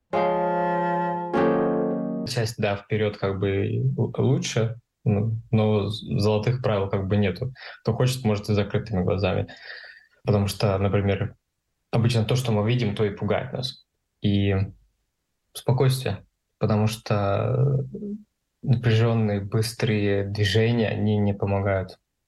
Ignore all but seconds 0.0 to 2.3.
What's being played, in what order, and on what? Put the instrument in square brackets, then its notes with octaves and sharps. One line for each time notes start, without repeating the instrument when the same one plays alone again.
[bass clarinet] F3 [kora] G#3 [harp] F4 G#4 C5 [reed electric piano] C#5 F5
[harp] D#3 F#3 A#3 [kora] C#4 G4 [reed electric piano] F4 A4 C5